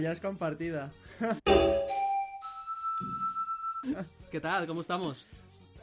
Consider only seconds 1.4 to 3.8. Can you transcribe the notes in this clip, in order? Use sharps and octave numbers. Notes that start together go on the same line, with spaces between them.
E4 G4 G#4 C#5
G5
E6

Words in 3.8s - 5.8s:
¿Qué tal? ¿Cómo estamos?